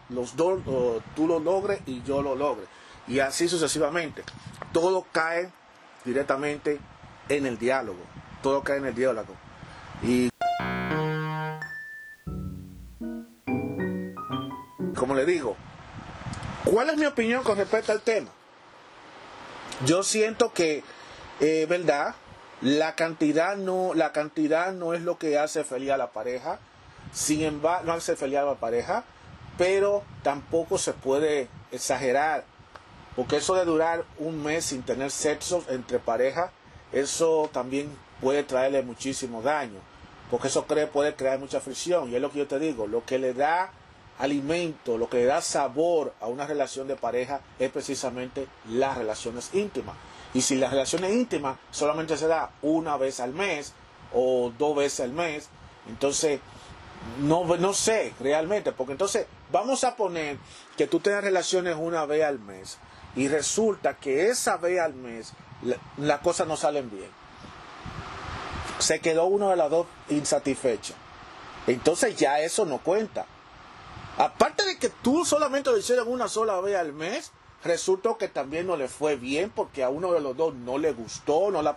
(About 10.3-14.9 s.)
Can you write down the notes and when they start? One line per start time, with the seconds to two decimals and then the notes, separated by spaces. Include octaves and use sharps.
10.41 F5
10.59 B1
10.91 D#3
11.62 A6
12.26 B1 F2 D3 E3 F#3 E6
12.44 F#2
12.74 A#1
13.01 A#3 E4 D#5 F#6
13.47 F#1 B1 G2 C3 G5 D7
13.77 G2 F#3 A#6
14.17 D#6
14.29 C3 C#4 D6 G7
14.50 B5
14.78 F3 F#3 D4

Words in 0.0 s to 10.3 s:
los dos, tú lo logres y yo lo logre. Y así sucesivamente. Todo cae directamente en el diálogo. Todo cae en el diálogo. Y